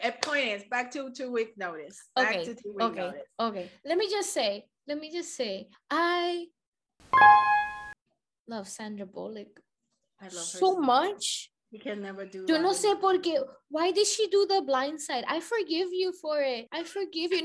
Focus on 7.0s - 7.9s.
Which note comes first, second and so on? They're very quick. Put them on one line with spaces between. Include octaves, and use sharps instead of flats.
C6 G#6 G#5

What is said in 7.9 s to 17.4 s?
love Sandra Bullock I love her so much. You can never do Yo no that. sé por qué. Why did she do the blind side? I forgive you for it. I forgive you.